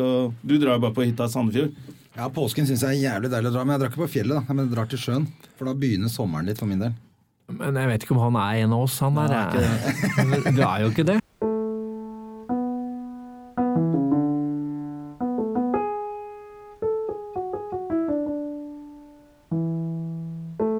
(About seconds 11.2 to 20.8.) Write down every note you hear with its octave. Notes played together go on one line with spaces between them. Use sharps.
A3
B3
B3
E3
C#3
D3
B3
A3
B3
G#4
A4
G#4
F#4
G#4
F#4
E4
D4
D4
E3
A3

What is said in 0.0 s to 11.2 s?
og Du drar jo bare på hytta i Sandefjord. Ja, Påsken syns jeg er jævlig deilig å dra, men jeg drar ikke på fjellet. da, men jeg drar til sjøen. For da begynner sommeren litt for min del. Men jeg vet ikke om han er en av oss, han der. Du er jo ikke det.